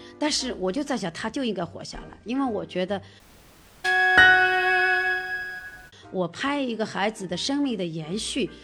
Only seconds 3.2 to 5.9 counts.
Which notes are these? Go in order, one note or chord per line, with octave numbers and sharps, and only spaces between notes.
F#4 G#6
F#6 A#6